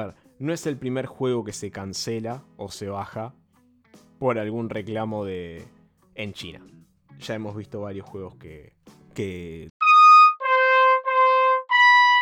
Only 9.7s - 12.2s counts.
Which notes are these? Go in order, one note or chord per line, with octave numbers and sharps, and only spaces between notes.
D#6
C5
C5
B5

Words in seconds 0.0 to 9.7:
ver, no es el primer juego que se cancela o se baja por algún reclamo de en China. Ya hemos visto varios juegos que, que